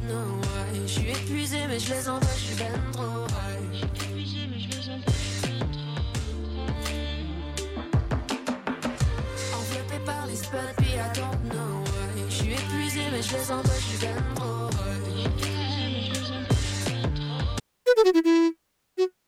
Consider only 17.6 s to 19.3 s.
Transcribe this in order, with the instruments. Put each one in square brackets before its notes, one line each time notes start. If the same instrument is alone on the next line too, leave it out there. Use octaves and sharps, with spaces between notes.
[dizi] B4
A4
F#4
E4
E4
F#4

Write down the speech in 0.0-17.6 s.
know why. Je suis épuisé, mais je les envoie, je suis ben trop. Les spots. Je suis épuisé, mais je les envoie, je suis.